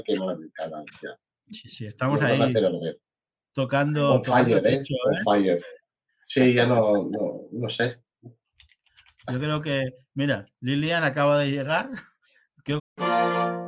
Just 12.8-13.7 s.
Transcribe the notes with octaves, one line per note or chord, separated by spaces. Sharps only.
F3 A#3 F4 A#4 D5